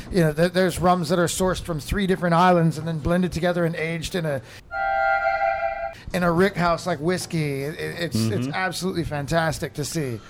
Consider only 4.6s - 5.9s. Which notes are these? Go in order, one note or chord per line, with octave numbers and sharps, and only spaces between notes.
E5 F5 G5 F6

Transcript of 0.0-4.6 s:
you know, there, there's rums that are sourced from three different islands and then blended together and aged in a